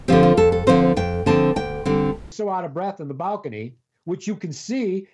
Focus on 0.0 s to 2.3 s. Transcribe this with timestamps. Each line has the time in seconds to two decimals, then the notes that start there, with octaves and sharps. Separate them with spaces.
0.08 D3 F3 C4 G4
0.23 F4
0.37 F2 A4
0.52 A4
0.67 D3 F3 C4 C5
0.97 F2 G5
1.26 D3 F3 C4 A5
1.56 D2 G5
1.86 D3 G3 C4